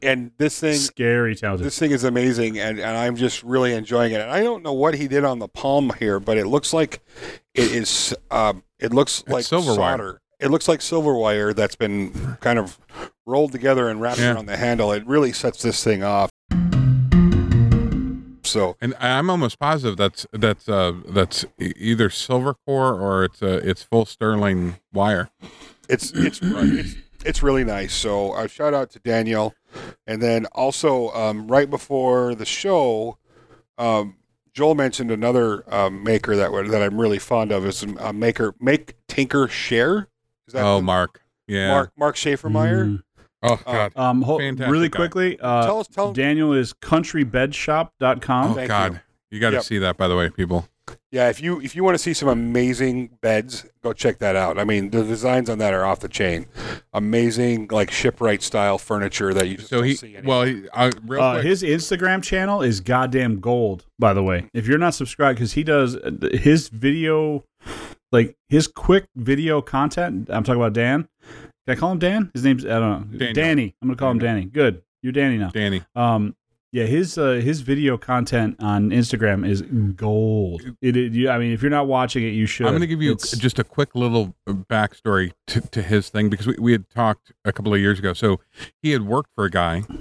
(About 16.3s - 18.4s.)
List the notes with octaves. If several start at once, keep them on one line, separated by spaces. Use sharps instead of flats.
F3
C3
F3
F2
A#2
A#3
C4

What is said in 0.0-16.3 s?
and this thing Scary talented. this thing is amazing, and, and I'm just really enjoying it. And I don't know what he did on the palm here, but it looks like it is. Um, it looks like silver wire. It looks like silver wire that's been kind of rolled together and wrapped Yeah. around the handle. It really sets this thing off.